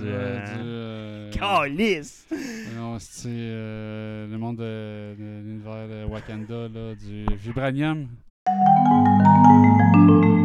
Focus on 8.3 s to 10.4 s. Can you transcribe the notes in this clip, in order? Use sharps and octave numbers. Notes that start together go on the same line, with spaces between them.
G3 F#5
D#3 G5
B3
G#5
G#2
G3 G#5
D#3
A#5
B3
G#5
G#2
A3
F3
D4
A2
A3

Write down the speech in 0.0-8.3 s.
Euh, du, euh, Calice! Non, c'est euh, le monde de, de l'univers de Wakanda, là, du Vibranium.